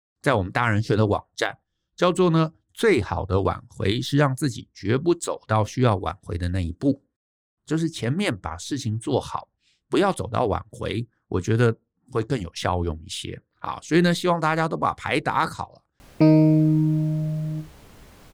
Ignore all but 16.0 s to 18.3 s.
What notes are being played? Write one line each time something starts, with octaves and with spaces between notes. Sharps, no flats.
D#3 D#4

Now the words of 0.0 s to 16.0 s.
在我们大人学的网站，叫做呢。最好的挽回是让自己绝不走到需要挽回的那一步，就是前面把事情做好，不要走到挽回，我觉得会更有效用一些。啊，所以呢，希望大家都把牌打好了，